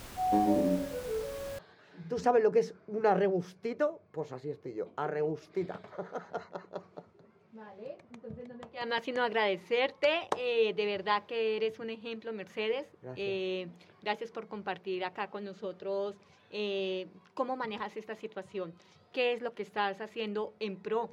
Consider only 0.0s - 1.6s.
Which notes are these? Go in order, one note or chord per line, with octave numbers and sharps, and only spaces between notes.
F#5
G#2
G#2 D5
F2
F#2
C#5
B4
A4
C#5